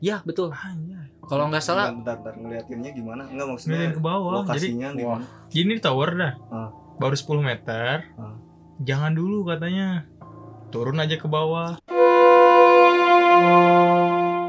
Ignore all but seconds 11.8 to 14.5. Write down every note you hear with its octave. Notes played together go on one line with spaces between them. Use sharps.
F4 B4
F3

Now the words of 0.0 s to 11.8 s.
ya betul. Kalau nggak salah Bentar, bentar, ngeliatinnya gimana? Enggak maksudnya Ngeliatin ke bawah. Jadi lokasinya di mana? gini di tower dah. Ah. Baru 10 meter. Ah. Jangan dulu katanya. Turun aja ke bawah.